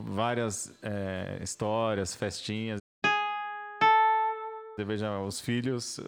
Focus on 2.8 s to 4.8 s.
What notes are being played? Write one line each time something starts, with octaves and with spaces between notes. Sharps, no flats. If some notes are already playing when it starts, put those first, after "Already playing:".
G#4
A4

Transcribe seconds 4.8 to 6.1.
eu vejo os filhos